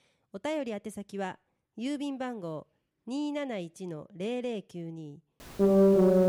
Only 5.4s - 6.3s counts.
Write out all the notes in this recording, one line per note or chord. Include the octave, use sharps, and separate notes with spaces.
G3
F#3